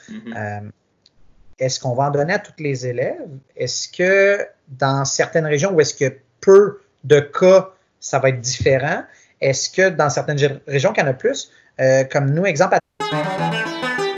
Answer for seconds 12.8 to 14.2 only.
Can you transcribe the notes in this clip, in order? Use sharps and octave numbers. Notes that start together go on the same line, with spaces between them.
G#4
D3
F#3
E2
A3
E4
B3
G4